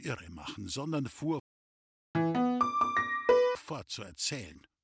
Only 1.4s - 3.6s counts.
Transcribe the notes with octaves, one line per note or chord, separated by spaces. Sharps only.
E3
B3
D6
D6
A#6
B4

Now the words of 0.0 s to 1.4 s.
irre machen, sondern fuhr